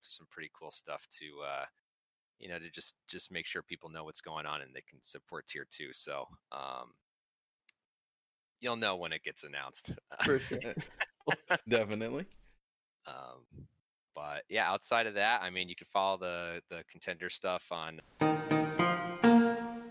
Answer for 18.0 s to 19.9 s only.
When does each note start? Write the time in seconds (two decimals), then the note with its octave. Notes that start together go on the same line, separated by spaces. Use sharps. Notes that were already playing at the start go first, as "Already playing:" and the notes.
18.21 D#3
18.51 D#3
18.79 F3
19.24 A#3